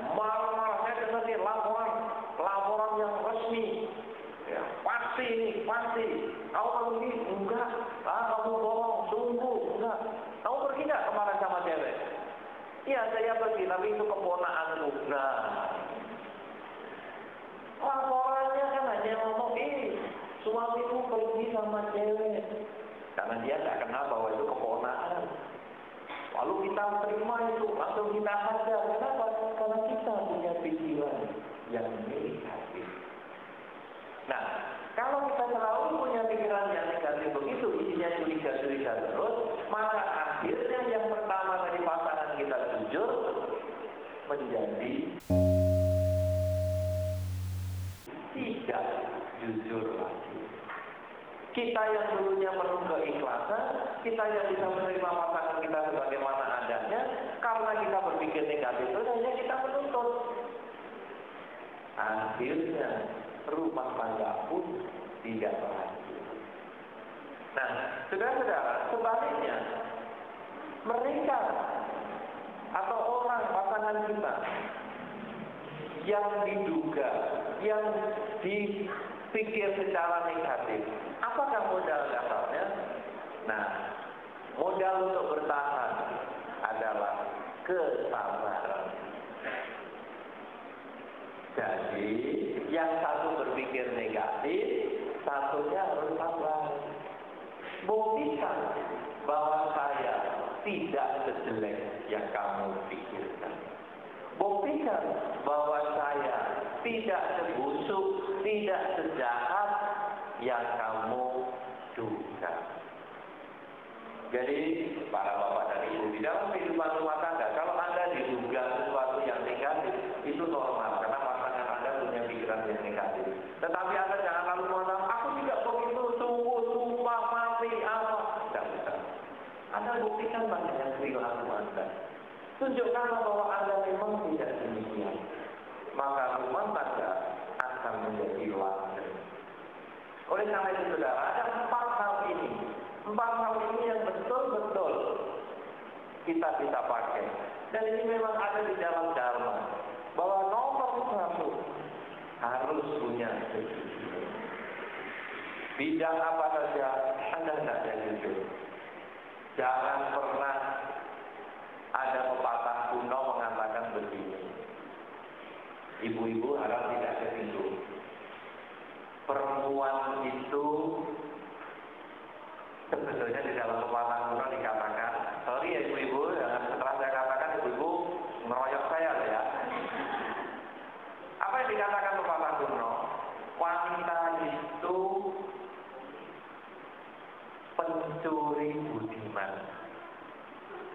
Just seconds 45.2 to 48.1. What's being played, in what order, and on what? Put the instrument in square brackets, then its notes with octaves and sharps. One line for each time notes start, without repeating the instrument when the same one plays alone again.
[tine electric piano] F#2 [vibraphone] D#5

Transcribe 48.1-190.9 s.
tidak jujur lagi. Kita yang dulunya penuh keikhlasan, kita yang bisa menerima pasangan kita sebagaimana adanya, karena kita berpikir negatif itu hanya kita menuntut. Akhirnya rumah tangga pun tidak berhasil. Nah, saudara-saudara, sebaliknya mereka atau orang pasangan kita yang diduga, yang dipikir secara negatif, apakah modal dasarnya? Nah, modal untuk bertahan adalah kesabaran. Jadi, yang satu berpikir negatif, satunya harus sabar. Buktikan bahwa saya tidak sejelek yang kamu pikirkan. Buktikan bahwa saya tidak sebusuk, tidak sejahat yang kamu duga. Jadi, para bapak dan ibu di dalam kehidupan rumah tangga, kalau Anda diduga sesuatu yang negatif, itu normal, karena pasangan Anda punya pikiran yang negatif. Tetapi Anda jangan lalu mengatakan, aku tidak begitu, sungguh, sumpah, mati, apa. Tidak bisa. Anda buktikan dengan perilaku Anda. Tunjukkanlah bahwa Anda memang tidak demikian. Maka rumah tangga akan menjadi langgeng. Oleh karena itu, saudara, ada empat hal ini. Empat hal ini yang betul-betul kita bisa pakai. Dan ini memang ada di dalam Dharma. Bahwa nomor satu harus punya kejujuran. Bidang apa saja, Anda tidak jujur. Jangan pernah ada pepatah kuno mengatakan begini. Ibu-ibu harap tidak ketidur. Perempuan itu sebetulnya di dalam pepatah kuno dikatakan, sorry ya ibu-ibu, setelah saya katakan ibu-ibu ngeroyok saya ya. Apa yang dikatakan pepatah kuno? Wanita itu pencuri budiman.